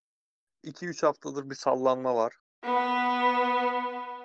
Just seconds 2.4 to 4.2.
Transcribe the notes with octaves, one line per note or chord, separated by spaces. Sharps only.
B3 B4